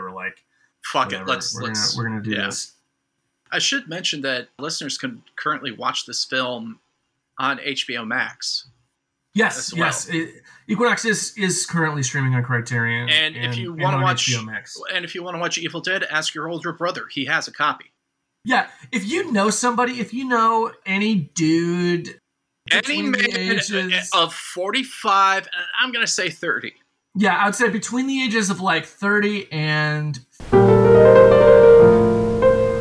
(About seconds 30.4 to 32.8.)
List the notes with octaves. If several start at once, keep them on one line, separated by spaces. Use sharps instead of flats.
A#2 G3 G4
A4
A#4
D#5
C5
C5
D5
A#4
C5
A#4
A2 F3
C5